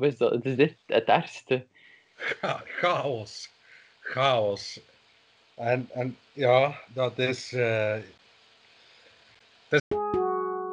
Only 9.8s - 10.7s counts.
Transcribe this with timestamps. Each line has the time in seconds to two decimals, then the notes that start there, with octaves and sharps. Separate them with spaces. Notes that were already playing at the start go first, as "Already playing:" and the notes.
9.91 G#4
10.14 F#4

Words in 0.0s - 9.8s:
is, dat, is dit het ergste? Cha- chaos. Chaos. En, en ja, dat is... eh dat